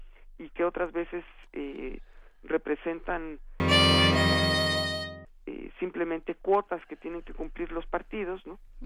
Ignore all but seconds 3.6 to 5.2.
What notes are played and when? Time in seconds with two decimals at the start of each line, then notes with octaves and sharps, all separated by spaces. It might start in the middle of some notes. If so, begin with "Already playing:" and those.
Already playing: F2 D#3 G3
3.69 D5
4.15 D#5